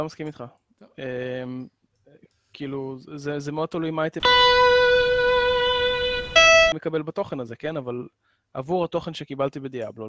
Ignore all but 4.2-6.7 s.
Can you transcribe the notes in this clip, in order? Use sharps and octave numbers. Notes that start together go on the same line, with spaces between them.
B4
E5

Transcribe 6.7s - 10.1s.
מקבל בתוכן הזה, כן? אבל עבור התוכן שקיבלתי בדיאבלו,